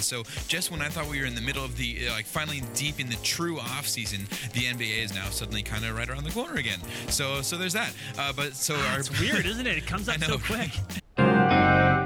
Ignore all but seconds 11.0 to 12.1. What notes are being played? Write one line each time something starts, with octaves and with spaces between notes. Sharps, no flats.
G#2 C#3 F#3 F4 G4 A#4 C5 F#5
F#1 F#3 G3 A#3 C4 D#4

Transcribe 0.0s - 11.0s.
So just when I thought we were in the middle of the uh, like finally deep in the true off season, the NBA is now suddenly kind of right around the corner again. So so there's that. Uh, but so ah, our, it's weird, isn't it? It comes up so quick.